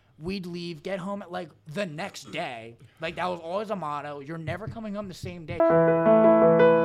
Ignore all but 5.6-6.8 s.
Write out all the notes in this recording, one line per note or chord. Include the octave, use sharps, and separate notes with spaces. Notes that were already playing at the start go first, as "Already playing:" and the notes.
Already playing: E4
E3
B4
A3
E4
E3
B4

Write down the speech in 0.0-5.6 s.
We'd leave, get home at like the next day. Like that was always a motto. You're never coming home the same day.